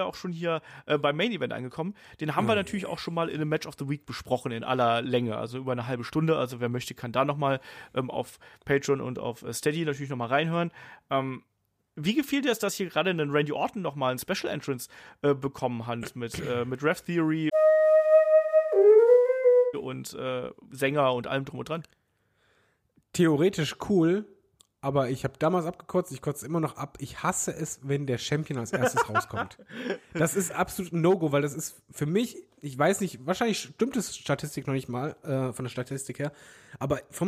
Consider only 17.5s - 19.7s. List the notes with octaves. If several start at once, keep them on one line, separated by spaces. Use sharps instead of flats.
D#5
G4
G#4
A4
A#4
B4
C5
B4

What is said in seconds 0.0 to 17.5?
auch schon hier äh, beim Main Event angekommen. Den haben wir natürlich auch schon mal in einem Match of the Week besprochen in aller Länge, also über eine halbe Stunde. Also wer möchte, kann da noch mal ähm, auf Patreon und auf äh, Steady natürlich noch mal reinhören. Ähm, wie gefiel dir es, dass hier gerade ein Randy Orton noch mal ein Special Entrance äh, bekommen hat mit äh, mit Rev Theory